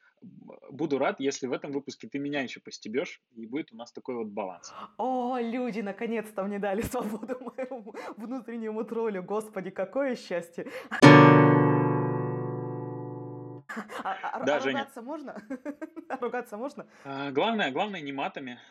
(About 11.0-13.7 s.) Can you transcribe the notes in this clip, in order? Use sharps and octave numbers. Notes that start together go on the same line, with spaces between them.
B2 D3 F3 A#4 C#5